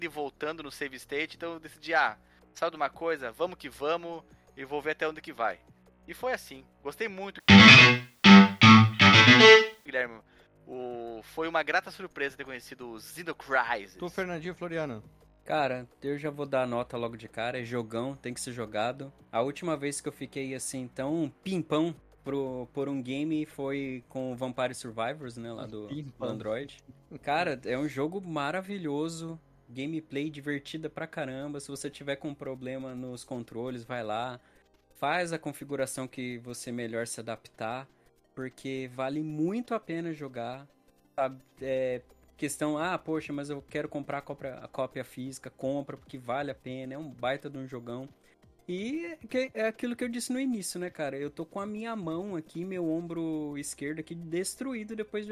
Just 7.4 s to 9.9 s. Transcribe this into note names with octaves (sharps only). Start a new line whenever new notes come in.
G2
A2
C3
B2
G2
A2
G2
A2
B2
A3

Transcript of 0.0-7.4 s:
e voltando no save state, então eu decidi, ah, sabe de uma coisa? Vamos que vamos e vou ver até onde que vai. E foi assim. Gostei muito,